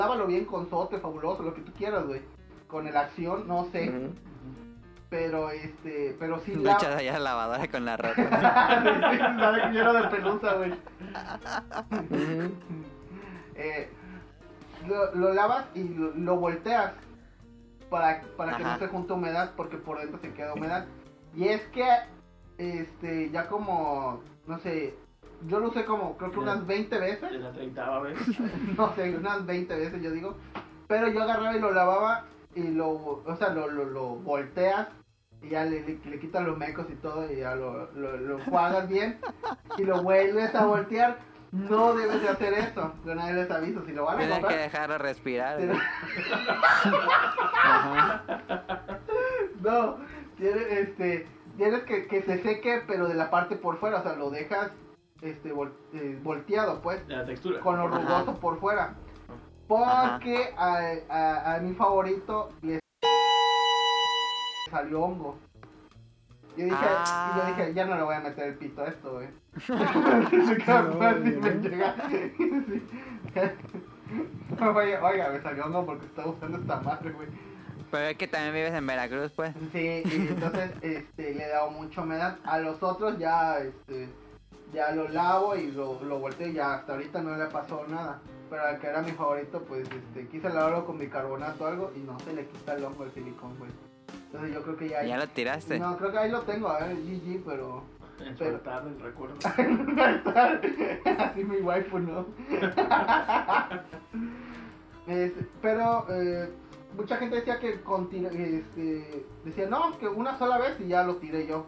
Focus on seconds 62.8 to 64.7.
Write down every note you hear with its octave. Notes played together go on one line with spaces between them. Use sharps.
A#4 G#5 B5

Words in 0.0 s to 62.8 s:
lávalo bien con sote, fabuloso, lo que tú quieras, güey. Con el acción, no sé, pero este, pero sí echas allá la lavadora con la ropa. Lleno de pelusa, güey. Eh, lo, lo lavas y lo, lo volteas para, para que no se junte humedad porque por dentro se queda humedad. Y es que, este, ya como, no sé, yo lo usé como, creo que unas 20 veces. En la 30 vez. no sé, unas 20 veces yo digo. Pero yo agarraba y lo lavaba y lo, o sea, lo, lo, lo volteas y ya le, le, le quitas los mecos y todo y ya lo, lo, lo bien y lo vuelves a voltear. No debes de hacer eso. Yo nadie les aviso. Si lo van a Tienes que comprar, dejarlo respirar. No, tienes, este, tienes que, que se seque, pero de la parte por fuera, o sea, lo dejas este, vol- eh, volteado, pues De la textura. con lo Ajá. rugoso por fuera. Porque a, a, a mi favorito le